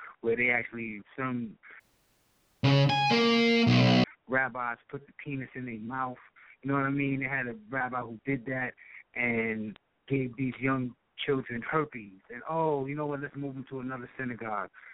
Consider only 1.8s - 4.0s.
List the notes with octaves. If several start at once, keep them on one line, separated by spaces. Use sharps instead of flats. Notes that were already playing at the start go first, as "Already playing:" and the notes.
C#3
G#5
A#3
B1